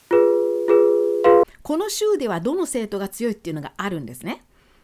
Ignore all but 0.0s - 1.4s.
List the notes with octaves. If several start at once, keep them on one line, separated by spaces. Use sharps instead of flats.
F4 G#4 B4
F4 G#4 B4
F4 G#4 B4 F5 C6